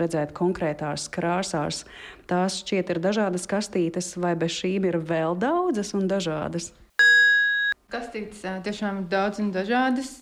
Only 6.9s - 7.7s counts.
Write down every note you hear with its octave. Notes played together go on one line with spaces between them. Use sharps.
G#6